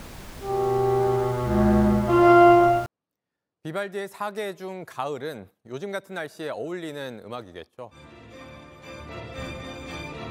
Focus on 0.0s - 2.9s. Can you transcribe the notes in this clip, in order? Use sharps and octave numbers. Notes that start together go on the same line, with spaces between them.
B2 G4
C#2
F4 F5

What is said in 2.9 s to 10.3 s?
비발디의 사계 중 가을은 요즘 같은 날씨에 어울리는 음악이겠죠.